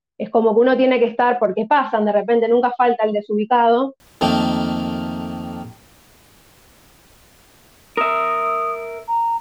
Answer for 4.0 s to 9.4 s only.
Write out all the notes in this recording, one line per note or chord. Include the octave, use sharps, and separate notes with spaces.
F2 D#3 A3 A#3
A#4 E5 D#6
A#5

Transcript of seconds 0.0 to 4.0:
es como que uno tiene que estar, porque pasan, de repente nunca falta el desubicado